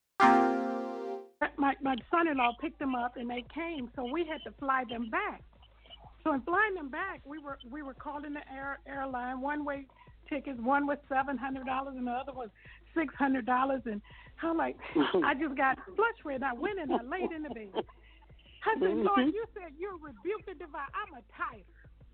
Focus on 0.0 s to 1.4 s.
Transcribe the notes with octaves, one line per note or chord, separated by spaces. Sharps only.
A#3 C4 F4 G4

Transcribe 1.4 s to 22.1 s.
my my son-in-law picked them up, and they came. So we had to fly them back. So in flying them back, we were we were calling the air airline one way tickets. One was seven hundred dollars, and the other was six hundred dollars. And I'm like, I just got flushed with. I went and I laid in the bed. I said, mm-hmm. Lord, you said you rebuke the devour. I'm a tither.